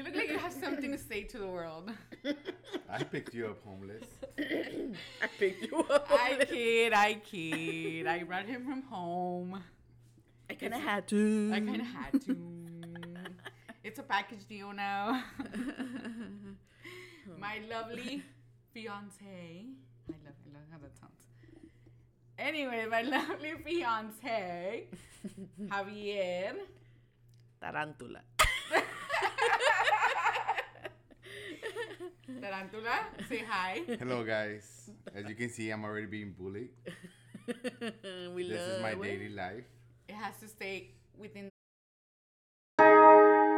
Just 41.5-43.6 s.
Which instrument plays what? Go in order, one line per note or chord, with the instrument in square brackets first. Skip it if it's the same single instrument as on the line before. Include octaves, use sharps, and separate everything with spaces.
[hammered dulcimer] D#4 G#4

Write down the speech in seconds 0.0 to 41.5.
look like you have something to say to the world. I picked you up homeless. I picked you up. I kid, I kid. I brought him from home. I kind of had to. I kind of had to. It's a package deal now. My lovely fiance. I love, I love how that sounds. Anyway, my lovely fiance, Javier. Tarantula. Tarantula, say hi. Hello, guys. As you can see, I'm already being bullied. we This love is my it. daily life. It has to stay within